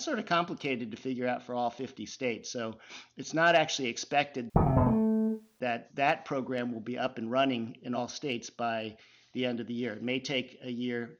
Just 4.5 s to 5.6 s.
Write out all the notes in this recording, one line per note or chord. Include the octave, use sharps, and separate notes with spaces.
D#3
C3
B2
A3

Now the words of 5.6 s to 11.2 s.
that that program will be up and running in all states by the end of the year. It may take a year